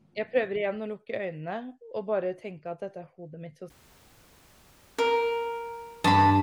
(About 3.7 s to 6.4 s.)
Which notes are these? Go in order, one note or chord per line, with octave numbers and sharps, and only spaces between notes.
A#4
G2 A5 B5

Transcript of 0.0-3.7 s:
Jeg prøver igjen å lukke øynene og bare tenke at dette er hodet mitt som